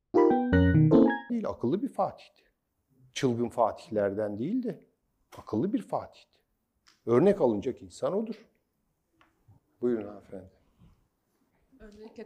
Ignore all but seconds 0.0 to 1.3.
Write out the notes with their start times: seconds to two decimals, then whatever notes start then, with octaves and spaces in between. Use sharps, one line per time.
0.14 D#4 F4 G4 A#4 B5
0.30 B3 G5
0.52 F2 C#4 A#4 F#6 A#6
0.74 B2 D#3
0.91 A#3 C4 C#4 E4 A4 C5
1.06 G#5 A#5 G#6